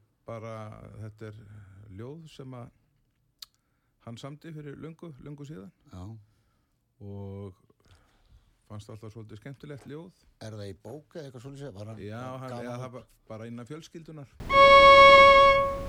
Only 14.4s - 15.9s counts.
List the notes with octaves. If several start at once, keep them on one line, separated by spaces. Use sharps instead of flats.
C#5 C#6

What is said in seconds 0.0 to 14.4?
Bara þetta er ljóð sem að hann samti fyrir lungu, lungu síðan. Já. Og fannst alltaf svolítið skemmtilegt ljóð. Er það í bóka eða eitthvað svolítið? Hann, já, hann, eða, það var bara innan fjölskyldunar.